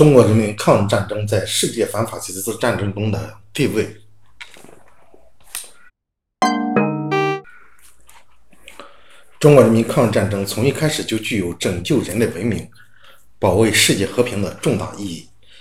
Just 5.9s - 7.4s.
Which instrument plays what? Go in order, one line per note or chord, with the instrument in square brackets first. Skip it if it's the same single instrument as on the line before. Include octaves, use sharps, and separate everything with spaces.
[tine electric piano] G#3 A#3 D4 [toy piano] F#5 [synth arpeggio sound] C6 G6
[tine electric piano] D3 D#4 [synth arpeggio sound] G#3 [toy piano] A#4
[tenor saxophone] G4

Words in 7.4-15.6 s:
中国人民抗日战争从一开始就具有拯救人类文明、保卫世界和平的重大意义，